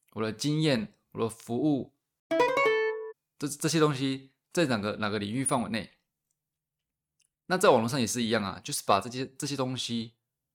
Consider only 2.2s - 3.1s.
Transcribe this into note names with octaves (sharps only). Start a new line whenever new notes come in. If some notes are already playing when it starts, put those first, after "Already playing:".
E4
B4
C5
C#5
A4